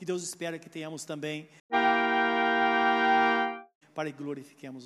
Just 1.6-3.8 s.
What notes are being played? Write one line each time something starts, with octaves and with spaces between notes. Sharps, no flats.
A#3 E4 G4 A#4 F5 G5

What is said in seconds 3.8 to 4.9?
para que glorifiquemos